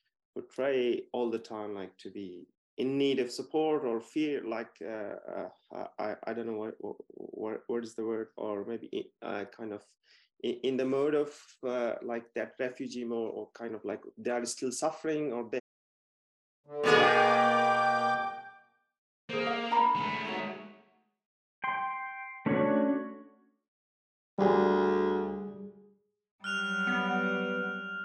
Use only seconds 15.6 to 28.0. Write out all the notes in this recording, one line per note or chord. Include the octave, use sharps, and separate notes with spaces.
D3
B2 A#3 G#4
G5 D6 G6
A#3 G#4 C5
F5
D4 A#5 B5
G#3 A3
D#4 F#4 C#5
G5 C6
A3 C#4 D4 F#4 C#5
D2 G3 G#4
F#3 G3 F6 F#6 F7
B3